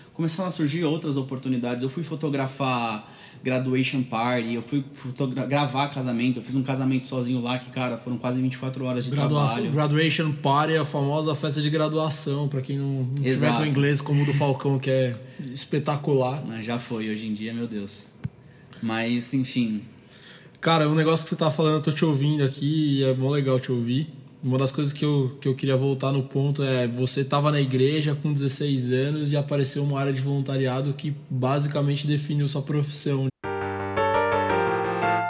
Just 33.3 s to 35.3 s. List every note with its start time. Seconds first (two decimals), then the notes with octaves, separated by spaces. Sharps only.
33.44 G2 G4 A#4
33.61 G2
33.79 G2
33.97 G2 A4 C#5
34.14 G2 A#4 D5
34.32 G2 A4 C#5
34.49 F3 G4 A#4
34.67 A2
34.84 F3
35.02 A2 F5 A5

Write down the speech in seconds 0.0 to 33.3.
começaram a surgir outras oportunidades. Eu fui fotografar graduation party, eu fui gravar casamento, eu fiz um casamento sozinho lá que, cara, foram quase 24 horas de graduação, trabalho. Graduation party é a famosa festa de graduação, para quem não, não tiver com inglês como o do Falcão, que é espetacular. Já foi, hoje em dia, meu Deus. Mas, enfim. Cara, um negócio que você tá falando, eu tô te ouvindo aqui e é bom legal te ouvir. Uma das coisas que eu, que eu queria voltar no ponto é: você tava na igreja com 16 anos e apareceu uma área de voluntariado que basicamente definiu sua profissão